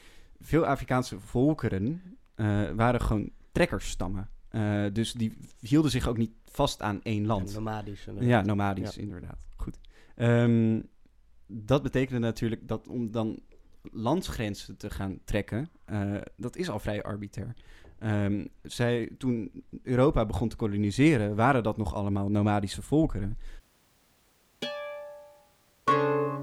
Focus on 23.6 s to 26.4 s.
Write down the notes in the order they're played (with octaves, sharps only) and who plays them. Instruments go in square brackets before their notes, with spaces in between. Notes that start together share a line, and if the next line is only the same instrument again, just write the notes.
[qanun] D5 G#5 A5
[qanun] C#3 D4 [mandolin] G#4 C5 C#6 [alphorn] A4